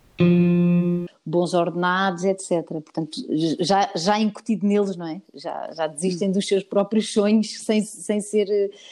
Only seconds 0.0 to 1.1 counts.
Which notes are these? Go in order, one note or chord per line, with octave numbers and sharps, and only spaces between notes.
F3